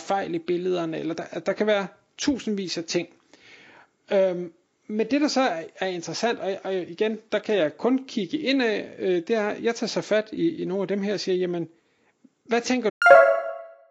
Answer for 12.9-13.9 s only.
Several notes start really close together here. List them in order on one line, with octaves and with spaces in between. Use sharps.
F6 F5 C#5 E5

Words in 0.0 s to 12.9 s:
fejl i billederne, eller der, der kan være tusindvis af ting. Øhm, men det der så er, interessant, og, og igen, der kan jeg kun kigge ind af, øh, det er, jeg tager så fat i, i nogle af dem her og siger, jamen, hvad tænker